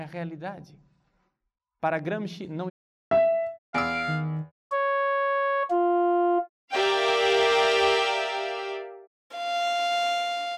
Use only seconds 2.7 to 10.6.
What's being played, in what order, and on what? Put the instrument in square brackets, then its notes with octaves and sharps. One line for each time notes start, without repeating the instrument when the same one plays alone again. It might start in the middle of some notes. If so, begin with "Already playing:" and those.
[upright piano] E5
[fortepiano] E2 E6 [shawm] F5 [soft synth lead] D7
[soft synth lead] D#3
[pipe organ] C#5
F4
[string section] G4 A#4 D5 E5 F5 G5
[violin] F5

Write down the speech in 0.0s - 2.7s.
é a realidade. Para Gramsci não